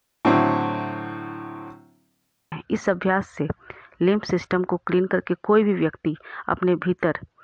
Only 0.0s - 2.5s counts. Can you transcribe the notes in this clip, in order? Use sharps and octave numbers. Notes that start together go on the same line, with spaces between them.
A2 D3 F#3 C4 E4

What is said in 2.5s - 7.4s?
इस अभ्यास से लिम्फ सिस्टम को क्लीन करके कोई भी व्यक्ति अपने भीतर